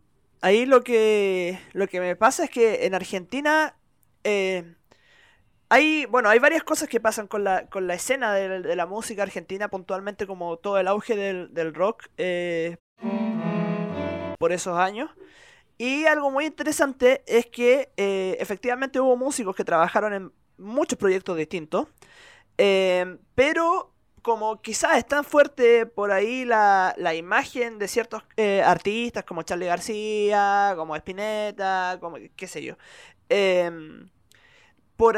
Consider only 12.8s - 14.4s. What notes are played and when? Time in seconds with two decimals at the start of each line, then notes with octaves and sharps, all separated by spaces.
12.99 G3 A3 A#3
13.36 E3 F3 G#3
13.93 F#2 D4 E4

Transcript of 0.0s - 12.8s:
ahí lo que lo que me pasa es que en Argentina eh, hay, bueno, hay varias cosas que pasan con la, con la escena de, la música argentina, puntualmente como todo el auge del, del rock eh,